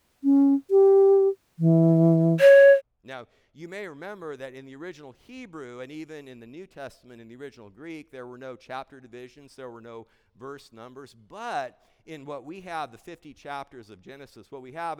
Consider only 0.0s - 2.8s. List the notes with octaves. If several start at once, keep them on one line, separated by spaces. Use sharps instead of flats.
C#4
G4
E3
C#5